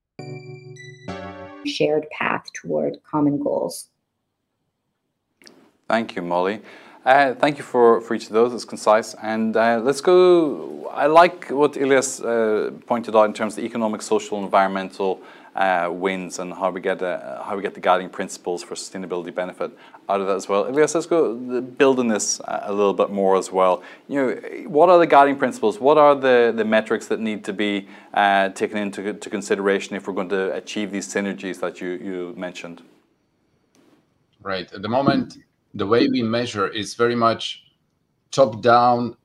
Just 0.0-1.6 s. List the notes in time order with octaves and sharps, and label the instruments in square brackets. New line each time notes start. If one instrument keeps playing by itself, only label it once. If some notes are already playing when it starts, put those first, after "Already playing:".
[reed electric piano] B2 D3 F#4 [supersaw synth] D7
[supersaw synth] B6
[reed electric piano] F#2 F5 E6 [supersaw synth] D4 G4 C#5